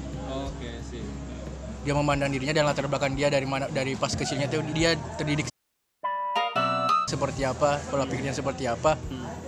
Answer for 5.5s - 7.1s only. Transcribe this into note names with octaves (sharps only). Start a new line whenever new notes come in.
D5 B5
A#4 D#5 F5 A#5
B2 F#3 C4 D5 E5 F#5 E6
D#6